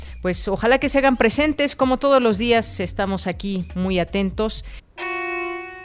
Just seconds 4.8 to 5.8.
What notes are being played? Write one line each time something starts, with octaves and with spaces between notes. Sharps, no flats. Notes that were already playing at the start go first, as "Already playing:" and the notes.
F4 F#4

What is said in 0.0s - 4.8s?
Pues ojalá que se hagan presentes, como todos los días estamos aquí muy atentos